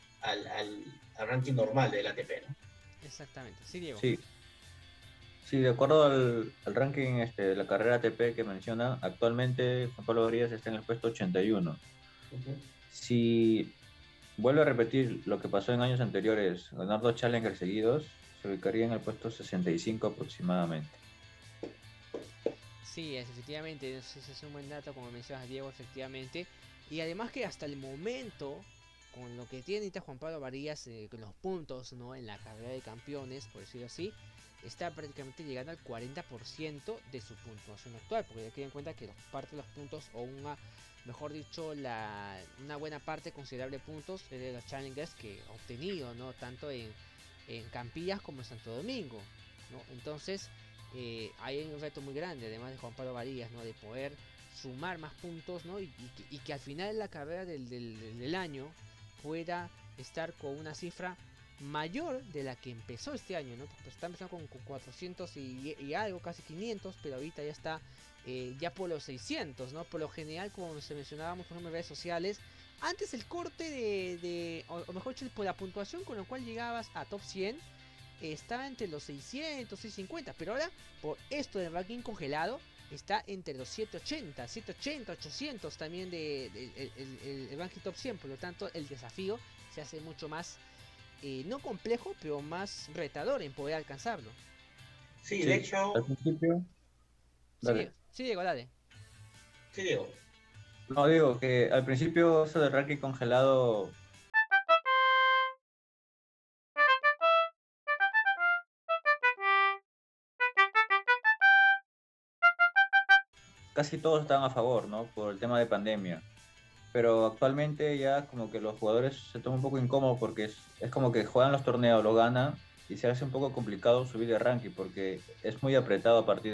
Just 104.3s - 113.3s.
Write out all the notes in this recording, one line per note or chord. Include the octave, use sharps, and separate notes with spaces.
A5
G5
E5
C5
D5
C5
D5
E5
D5
G5
A5
G5
F5
E5
D5
B4
G4
B4
G4
A4
G4
B4
A5
G5
F5
F5
G5
G5
G5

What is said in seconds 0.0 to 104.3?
al, al, ranking normal del ATP, ¿no? Exactamente, sí, Diego. Sí. Sí, de acuerdo al, ranking este, de la carrera ATP que menciona, actualmente Juan Pablo Varías está en el puesto 81. Si vuelve a repetir lo que pasó en años anteriores, ganar dos challengers seguidos, se ubicaría en el puesto 65 aproximadamente. Sí, efectivamente, ese es un buen dato, como mencionas Diego, efectivamente. Y además que hasta el momento, con lo que tiene Juan Pablo Varías, eh, con los puntos ¿no? en la carrera de campeones, por decirlo así, está prácticamente llegando al 40% de su puntuación actual, porque hay que en cuenta que parte de los puntos, o una, mejor dicho, la, una buena parte considerable de puntos es de los challengers que ha obtenido, ¿no? tanto en, en Campillas como en Santo Domingo. ¿no? Entonces, eh, hay un reto muy grande, además de Juan Pablo Varías, ¿no? de poder sumar más puntos ¿no? y, que, al final de la carrera del, año pueda estar con una cifra mayor de la que empezó este año, ¿no? Pues está empezando con, 400 y, algo, casi 500, pero ahorita ya está eh, ya por los 600, ¿no? Por lo general, como se mencionábamos por ejemplo en redes sociales, antes el corte de, o, mejor dicho, por la puntuación con lo cual llegabas a top 100, estaba entre los 600, 650, pero ahora por esto del ranking congelado está entre los 780, 780, 800 también de, el, ranking top 100, por lo tanto el desafío se hace mucho más, eh, no complejo, pero más retador en poder alcanzarlo. Sí, de hecho... Al principio... Sí, Diego, dale. Sí, Diego. No, digo que al principio eso del ranking congelado